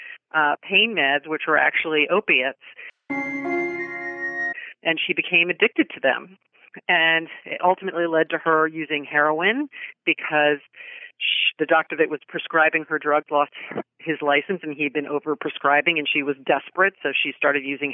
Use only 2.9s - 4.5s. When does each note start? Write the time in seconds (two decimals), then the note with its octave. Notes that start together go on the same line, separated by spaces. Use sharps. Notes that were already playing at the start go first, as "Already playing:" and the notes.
3.10 C#4 C7
3.44 F4 C7
3.79 A#6
3.90 C7
3.99 A#6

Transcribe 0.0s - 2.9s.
uh, pain meds, which were actually opiates,